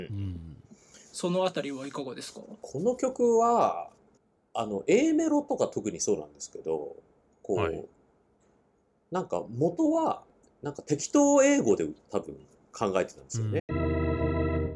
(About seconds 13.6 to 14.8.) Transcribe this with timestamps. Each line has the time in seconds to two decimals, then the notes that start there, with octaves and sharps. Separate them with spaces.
13.69 E2 C3 D#3 E4 E5
14.17 E2 C3 D#3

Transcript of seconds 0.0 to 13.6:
うんそのあたりはいかがですか？この曲は、あの、A メロとか特にそうなんですけど、こう、はい。なんか元は、なんか適当英語で多分考えてたんですよね。